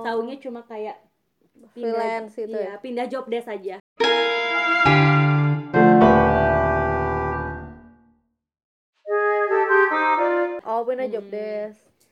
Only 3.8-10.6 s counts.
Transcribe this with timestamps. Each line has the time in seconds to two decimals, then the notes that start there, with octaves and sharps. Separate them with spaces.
4.00 E4 A#4 F5 G#5
4.86 D3 G4 G#5
5.74 D3 F3 A3 C5
6.01 D#1 A3 G4 B4 B5 C#6
9.07 G#4 D#5
9.49 G4 A4 A5
9.69 G4 G#4 C6 G6
9.91 D#4 C5 D6 E6
10.17 F4 D5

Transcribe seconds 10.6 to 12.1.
Oh pindah job desk.